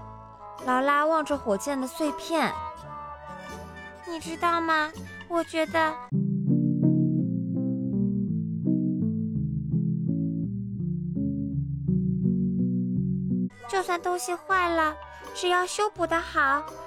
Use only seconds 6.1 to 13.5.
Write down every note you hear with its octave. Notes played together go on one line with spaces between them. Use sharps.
C#3 E3 G3
C#3 F3 A#3 D4
C#3 F3 A#3 D#4
A#2 F3 G#3 C4
B2 G3 C4 E4
C2 B2 G3 A#3
G#2 E3 A3
C#3 F#3 B3 D#4
G#2 E3 A3
D2 C3 D#3 G#3
C3 E3 G#3
G#2 E3 A3 C#4 E4
C2 A#2 G3
D#2 D3 F3
E2 C3 D#3 G#3 C#4
D2 C#3 E3
D2 C3 D#3 F#3
E2 C#3 F#3 A#3
B2 F#3 B3
D#2 C#3 F#3
B2 F#3 B3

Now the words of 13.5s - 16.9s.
就算东西坏了，只要修补的好，